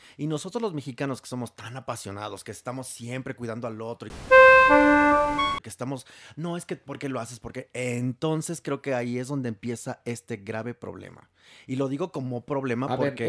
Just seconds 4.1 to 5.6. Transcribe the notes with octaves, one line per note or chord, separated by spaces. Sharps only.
C5
D4
C#6